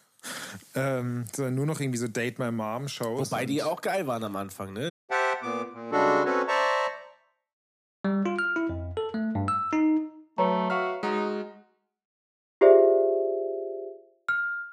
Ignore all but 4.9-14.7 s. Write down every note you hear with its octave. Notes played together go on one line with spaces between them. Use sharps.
G4 C5 E5 F#5 G5 A5
A#2 B3 D6
A#2
C#3 G3 G#3 D4 F#4 A4
C4 C#4 F#4 A4 B4 C#5
C5 D5 E5 A5 A#5 C#6
G3
F4
F6
E4
F2
A4
A3
G2
E6
D#4
F#3 A3 B4 C#5 A#5
F#4 E5 F5 F6
G#3 D#4 F#4
F4 G4 G#4 C5 D5 E5
F6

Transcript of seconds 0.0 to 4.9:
ähm, sondern nur noch irgendwie so Date My Mom Shows. Wobei die auch geil waren am Anfang, ne?